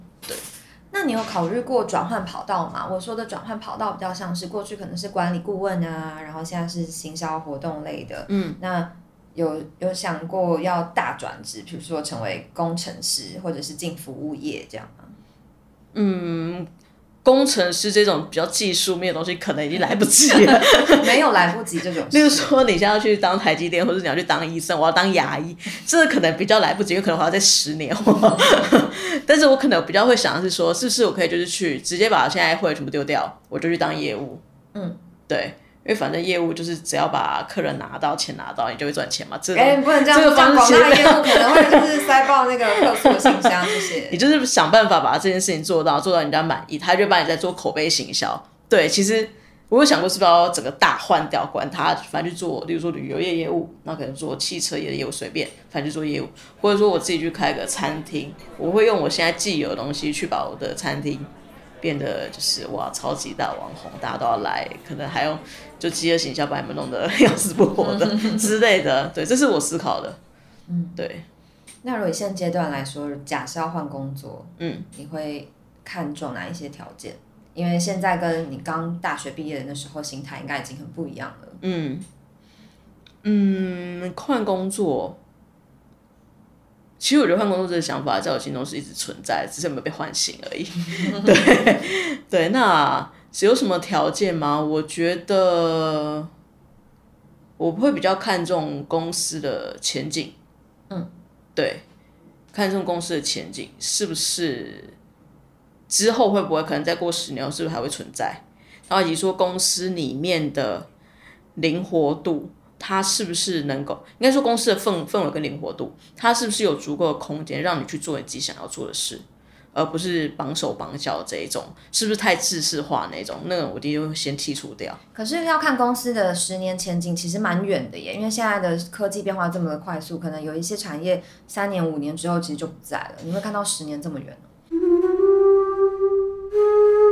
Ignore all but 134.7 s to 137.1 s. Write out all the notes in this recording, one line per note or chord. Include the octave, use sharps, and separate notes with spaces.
E4
F#4
F4
F#4
G4
G#4